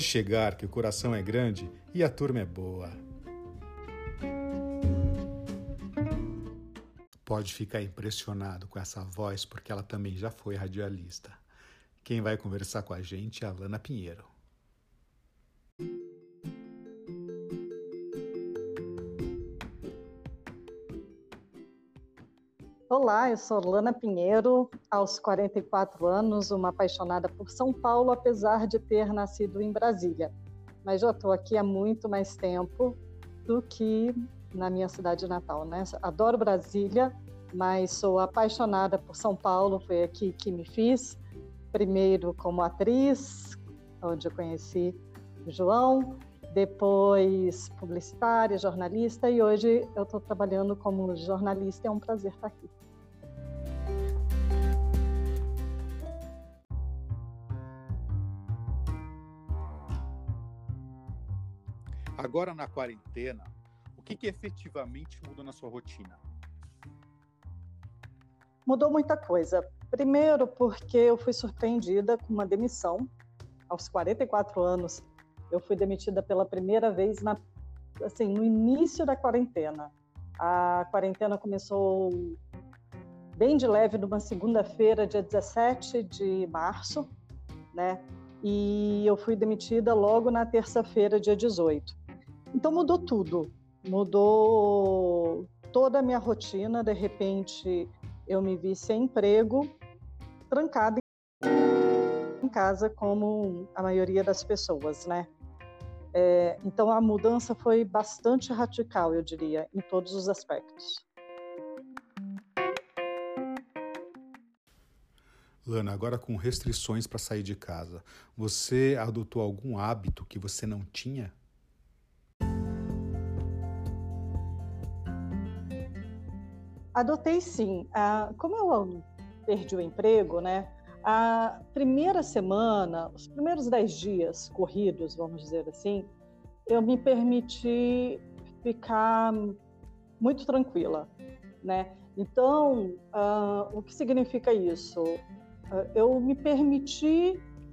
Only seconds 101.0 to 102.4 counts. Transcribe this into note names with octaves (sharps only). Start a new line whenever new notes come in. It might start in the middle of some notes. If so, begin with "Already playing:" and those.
B2 E3 G3 C4 D4 A#4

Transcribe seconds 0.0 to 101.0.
chegar que o coração é grande e a turma é boa. Pode ficar impressionado com essa voz porque ela também já foi radialista. Quem vai conversar com a gente é a Lana Pinheiro. Olá, eu sou Lana Pinheiro, aos 44 anos, uma apaixonada por São Paulo, apesar de ter nascido em Brasília. Mas já estou aqui há muito mais tempo do que na minha cidade natal, né? Adoro Brasília, mas sou apaixonada por São Paulo, foi aqui que me fiz. Primeiro como atriz, onde eu conheci o João, depois publicitária, jornalista e hoje eu estou trabalhando como jornalista. É um prazer estar aqui. Agora na quarentena, o que, que efetivamente mudou na sua rotina? Mudou muita coisa. Primeiro, porque eu fui surpreendida com uma demissão aos 44 anos eu fui demitida pela primeira vez na, assim, no início da quarentena. A quarentena começou bem de leve numa segunda-feira, dia 17 de março, né? E eu fui demitida logo na terça-feira, dia 18. Então mudou tudo. Mudou toda a minha rotina, de repente eu me vi sem emprego, trancada